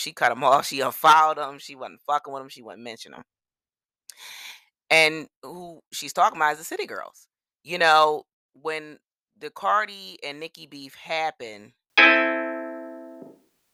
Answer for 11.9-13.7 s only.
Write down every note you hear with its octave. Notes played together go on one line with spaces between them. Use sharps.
C4 E4 A4 G#5